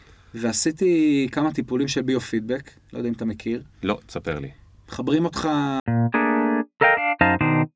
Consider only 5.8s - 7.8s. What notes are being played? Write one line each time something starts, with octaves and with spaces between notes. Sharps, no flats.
A#2
A3 A#3 D4 G#4
A4 A#4 D#5 F5 G5
D4 F5
F#2 D#4 C5 D#5 F5 A5
B2 D#3 D4 D#4 C5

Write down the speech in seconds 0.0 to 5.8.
ועשיתי כמה טיפולים של ביו-פידבק, לא יודע אם אתה מכיר. לא, תספר לי. מחברים אותך,